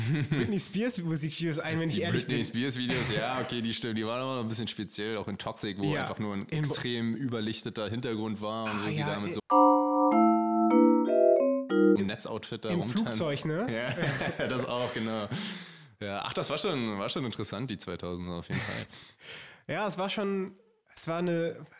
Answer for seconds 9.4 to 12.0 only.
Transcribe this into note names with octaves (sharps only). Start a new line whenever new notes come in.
D4 C5 F#5 A#5 B5 D6
A3 E4 F5 E6
A#3 D4 E4 B4
F4 G4 B4 D#5 E5
C4 C#5
G3 D#4 F4 A#4